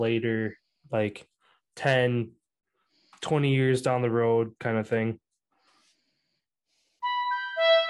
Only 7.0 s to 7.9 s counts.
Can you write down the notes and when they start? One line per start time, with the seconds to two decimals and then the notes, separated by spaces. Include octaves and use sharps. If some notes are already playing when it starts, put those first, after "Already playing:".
7.02 B5
7.31 G6
7.56 E5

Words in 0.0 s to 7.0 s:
later, like 10, 20 years down the road kind of thing.